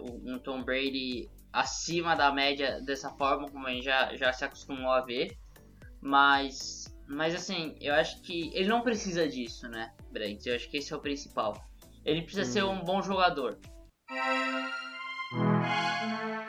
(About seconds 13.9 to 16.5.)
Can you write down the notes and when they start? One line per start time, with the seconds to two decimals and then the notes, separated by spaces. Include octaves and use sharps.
14.07 C4 E5 A#5 E6 D7
14.46 F6
14.92 C6
15.31 B2 E3 G#3
15.60 F5 G#5 C6 C#6 F#6
16.00 A3